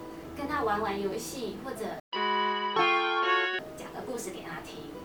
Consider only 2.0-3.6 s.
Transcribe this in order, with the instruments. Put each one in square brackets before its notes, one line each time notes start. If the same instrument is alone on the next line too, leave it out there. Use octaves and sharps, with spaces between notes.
[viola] G#3 F#4 [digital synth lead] B5
[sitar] F4 A4 [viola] G5 [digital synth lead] C#6
[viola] F#4 C#5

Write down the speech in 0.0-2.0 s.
跟他玩玩游戏，或者